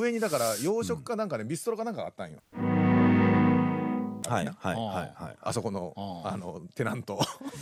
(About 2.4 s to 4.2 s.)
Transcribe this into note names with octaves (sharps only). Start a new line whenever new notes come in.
G#2 D#3 F#3 B3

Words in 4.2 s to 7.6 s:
はいはいはいはい。あそこのああのテナント。